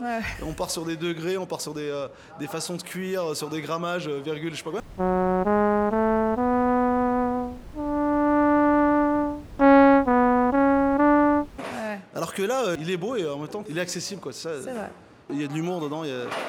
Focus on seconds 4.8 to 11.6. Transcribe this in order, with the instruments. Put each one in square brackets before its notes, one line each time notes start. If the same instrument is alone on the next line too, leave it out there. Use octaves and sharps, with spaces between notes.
[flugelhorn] F#3
G#3
A3
B3
D4
C#4
B3
C#4
D4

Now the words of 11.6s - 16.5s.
Ouais, Alors que là, euh, il est beau et en même temps, il est accessible quoi. C'est ça. Il y a de l'humour dedans, il y a-